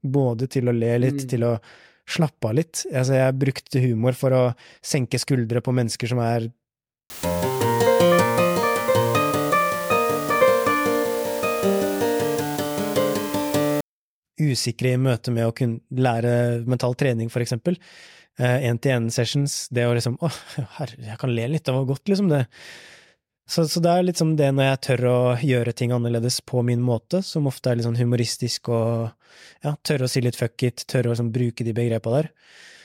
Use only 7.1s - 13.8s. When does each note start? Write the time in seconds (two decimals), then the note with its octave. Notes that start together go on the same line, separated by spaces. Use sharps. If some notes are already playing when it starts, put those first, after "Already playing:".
7.23 F2
7.42 C3
7.61 A#2 A#4
7.80 A#3
7.86 C5
8.00 F3
8.12 D5
8.19 A#2
8.38 F3 D#5
8.56 A#3
8.63 D5
8.76 A#2
8.88 C5
8.95 A#2
9.15 D3 D#5
9.34 D3
9.52 F3 D5
9.72 F3
9.90 A#3 D#5
10.09 D3
10.29 A#3 D5
10.41 C5
10.48 A#3
10.66 D4 D5
10.86 A#3
11.05 D4
11.25 A#3
11.43 A#3 D#5
11.63 G3
11.81 D4
12.01 A#3
12.20 D3
12.38 D3
12.58 D3
12.78 G#3
12.96 D3 C5
13.15 D3
13.34 D4
13.54 D3